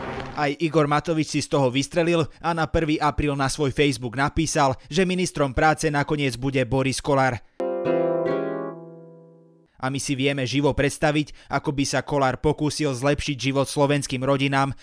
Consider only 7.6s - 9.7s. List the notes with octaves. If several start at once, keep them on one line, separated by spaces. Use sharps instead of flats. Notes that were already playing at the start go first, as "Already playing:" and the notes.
Already playing: G3 C4 F4
E3 G3 C4 F4
G#3 C#4 G4